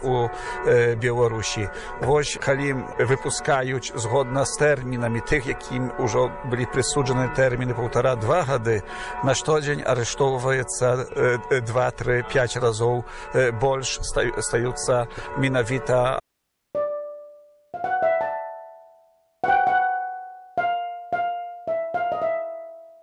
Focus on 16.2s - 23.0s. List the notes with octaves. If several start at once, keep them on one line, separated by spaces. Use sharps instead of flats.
D5
F5
F#5
E5
A5
F#5
G5
F#5
F5
F5
E5
F5
D#5
E5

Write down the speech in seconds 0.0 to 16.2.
у э, беларусі вось калі выпускаюць згодна з тэрмінамі тых якім ужо былі прысуджаны тэрміны полтора два гады на штодзень арышту выкарыстоўваецца два тры пять разоў больш стаюцца менавіта